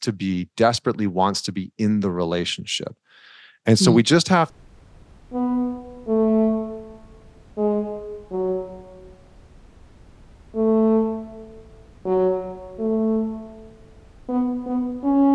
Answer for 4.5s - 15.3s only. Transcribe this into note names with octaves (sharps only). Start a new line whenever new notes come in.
B3
A3
G#3
F#3
A3
F#3
A3
B3
B3
C#4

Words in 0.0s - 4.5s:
to be desperately wants to be in the relationship. And so mm-hmm. we just have